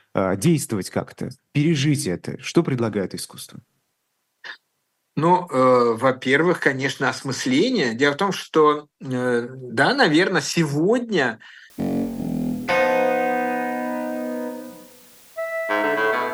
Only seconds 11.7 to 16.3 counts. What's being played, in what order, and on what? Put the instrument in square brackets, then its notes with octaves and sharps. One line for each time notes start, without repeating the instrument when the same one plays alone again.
[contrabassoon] F#1
E1
[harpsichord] F3 [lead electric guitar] B3 D#4
[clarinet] E5
[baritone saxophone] G#2
D3
A2
B2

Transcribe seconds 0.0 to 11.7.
А, действовать как-то? Пережить это? Что предлагает искусство? Ну, э, во-первых, конечно, осмысление. Дело в том, что, э, да, наверное, сегодня